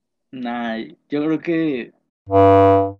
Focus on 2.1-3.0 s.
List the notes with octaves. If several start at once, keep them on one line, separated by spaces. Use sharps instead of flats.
G2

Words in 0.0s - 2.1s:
Nah, yo creo que,